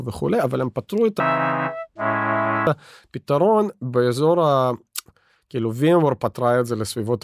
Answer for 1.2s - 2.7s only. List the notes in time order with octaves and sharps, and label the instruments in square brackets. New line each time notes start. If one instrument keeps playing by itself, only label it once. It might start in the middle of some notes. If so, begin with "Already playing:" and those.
Already playing: [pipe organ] C#3 E3 C4 D#4 [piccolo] E5
[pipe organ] A2 G#3 C#4 E4 [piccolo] E5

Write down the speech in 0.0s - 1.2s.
וכולי אבל הם פתרו את